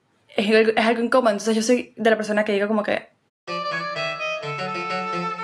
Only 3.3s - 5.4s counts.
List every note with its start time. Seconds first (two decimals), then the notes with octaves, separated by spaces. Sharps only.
3.48 F3 D5
3.64 D5
3.71 E3 C#5
3.80 D5
3.95 D#3 E5
4.19 D#5
4.43 D3 A4
4.58 F#3
4.67 A4
4.75 F3
4.90 F#3
5.13 F3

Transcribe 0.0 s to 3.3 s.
es, algo- es algo incómodo, entonces yo soy de la persona que digo como que